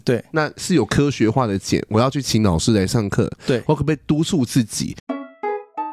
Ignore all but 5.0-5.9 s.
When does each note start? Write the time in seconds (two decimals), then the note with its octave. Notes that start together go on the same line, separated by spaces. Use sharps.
5.09 C#4 E5
5.43 G#4 B4
5.77 D#4 A5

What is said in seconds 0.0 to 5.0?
对，那是有科学化的减。我要去请老师来上课。对，我可不可以督促自己？